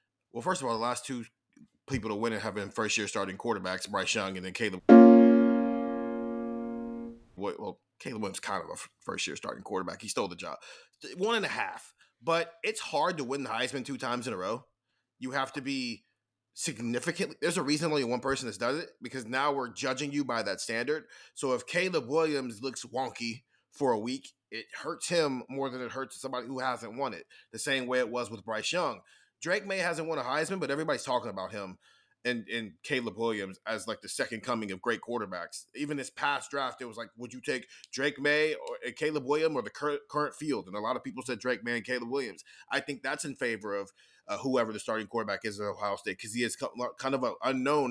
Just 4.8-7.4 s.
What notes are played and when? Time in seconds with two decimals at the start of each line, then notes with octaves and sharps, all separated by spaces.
4.89 A#3 C#4 F4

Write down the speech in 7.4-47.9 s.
Well, Caleb Williams kind of a first year starting quarterback. He stole the job, one and a half. But it's hard to win the Heisman two times in a row. You have to be significantly there's a reason only one person has done it because now we're judging you by that standard so if caleb williams looks wonky for a week it hurts him more than it hurts somebody who hasn't won it the same way it was with bryce young drake Maye hasn't won a heisman but everybody's talking about him and and Caleb Williams as like the second coming of great quarterbacks. Even this past draft, it was like, would you take Drake Maye or Caleb Williams or the current current field? And a lot of people said Drake Maye and Caleb Williams. I think that's in favor of uh, whoever the starting quarterback is at Ohio State because he is kind of unknown,